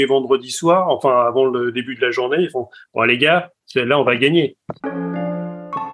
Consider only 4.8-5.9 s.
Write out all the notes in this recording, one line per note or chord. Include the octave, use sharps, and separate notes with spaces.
F3 C#4 A4 C#5
D4 F5
A5 C#6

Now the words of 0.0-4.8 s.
les vendredis soirs, enfin avant le début de la journée, ils font bon les gars, là on va gagner.